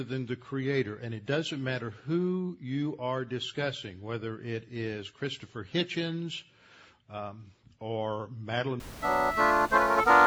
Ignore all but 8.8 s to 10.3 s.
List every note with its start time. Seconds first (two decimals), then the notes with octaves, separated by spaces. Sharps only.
9.02 F#3 B3 D4 E5
9.37 A3 D4 F4
9.71 A3 C#4 F4 C5
9.79 B4
9.89 A#4
9.97 A4
10.06 B3 D4 F4 A#4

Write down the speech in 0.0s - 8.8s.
than the creator. And it doesn't matter who you are discussing, whether it is Christopher Hitchens, um, or Madalyn